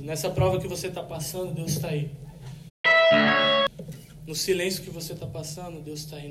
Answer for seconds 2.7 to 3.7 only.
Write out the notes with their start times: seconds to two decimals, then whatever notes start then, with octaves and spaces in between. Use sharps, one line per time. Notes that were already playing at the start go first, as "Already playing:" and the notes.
2.86 E5
3.12 D2
3.28 C#5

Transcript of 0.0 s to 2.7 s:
Nessa prova que você está passando, Deus está aí.